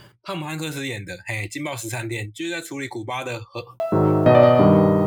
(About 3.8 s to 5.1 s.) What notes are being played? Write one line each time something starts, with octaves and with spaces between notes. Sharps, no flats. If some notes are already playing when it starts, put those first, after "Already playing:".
Already playing: E5
G#2 D#3 F#3
B2 F#3 D#5
D5
D#5
G2 D#3 G3